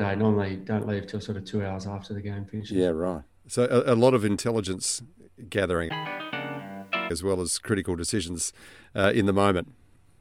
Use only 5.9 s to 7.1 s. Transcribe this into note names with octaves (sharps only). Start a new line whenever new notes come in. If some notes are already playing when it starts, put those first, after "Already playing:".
D#3 G#4 B5
G3 B3 D4
D#4
F2 C#3 A#3 D4 F#5
G2
F#3 A#3 E4 F4 D5 E5